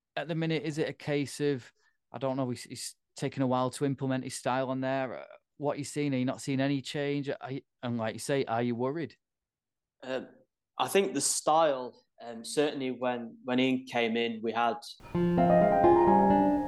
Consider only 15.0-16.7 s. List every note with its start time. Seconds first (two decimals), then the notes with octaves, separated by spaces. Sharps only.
15.15 F3
15.38 C4 F5
15.50 D#5
15.61 G#3 F5
15.72 G5
15.84 F4 G#5
15.96 A#5
16.07 G3 G#5
16.19 G#5
16.30 D4